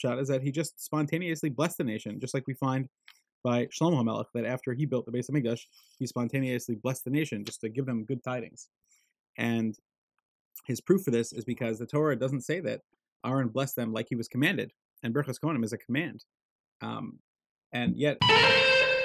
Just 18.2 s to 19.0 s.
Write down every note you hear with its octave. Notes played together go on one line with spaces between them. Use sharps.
B5
A4
A#4
C5